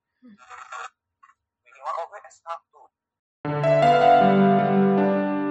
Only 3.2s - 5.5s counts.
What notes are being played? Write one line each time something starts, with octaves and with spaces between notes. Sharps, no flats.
D3
E5
B3 F5
F#5
G3
G3
D4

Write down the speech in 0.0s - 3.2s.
Hmm. minimal OB S1